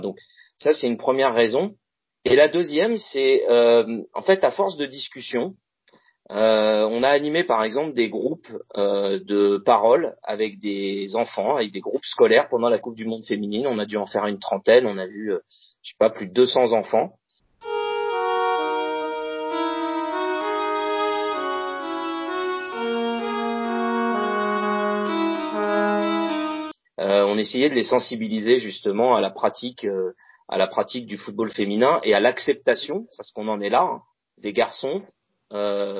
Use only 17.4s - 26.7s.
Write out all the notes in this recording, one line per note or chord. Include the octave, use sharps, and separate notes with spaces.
G#4 A#4
F#4
D#4
D#4
E4
E4
F#4
G#4
C#4 F#4
E4
F#4
A#3 A#4
A#3 G#4
F#4
G#3
G#3
E4
D#4
G#3
E4
E4
D#4